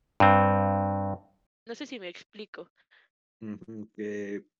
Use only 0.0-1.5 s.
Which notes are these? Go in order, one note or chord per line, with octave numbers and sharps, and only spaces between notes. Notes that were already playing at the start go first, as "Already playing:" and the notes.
G2 C4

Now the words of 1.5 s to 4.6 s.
No sé si me explico. que